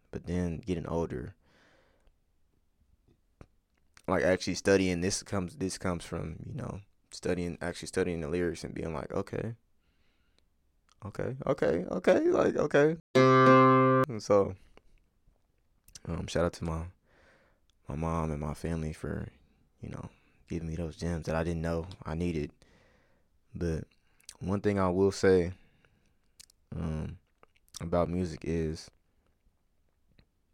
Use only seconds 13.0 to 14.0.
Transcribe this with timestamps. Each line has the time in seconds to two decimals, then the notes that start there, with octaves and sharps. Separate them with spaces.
13.15 C3
13.46 C4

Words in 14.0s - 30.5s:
And so, um, shout out to my my mom and my family for you know giving me those gems that I didn't know I needed. But one thing I will say um, about music is